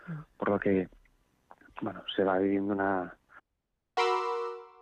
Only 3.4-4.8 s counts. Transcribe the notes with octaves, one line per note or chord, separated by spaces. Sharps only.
F#4 A#4 B5 C6 D6 E6